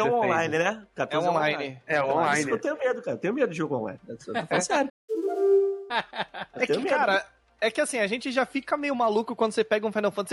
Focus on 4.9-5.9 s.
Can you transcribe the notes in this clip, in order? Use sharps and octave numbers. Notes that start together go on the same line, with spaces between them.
A4
E4
G4
F5
G4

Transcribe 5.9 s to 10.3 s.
Eu É tenho que, medo. cara, é que assim, a gente já fica meio maluco quando você pega um Final Fantasy,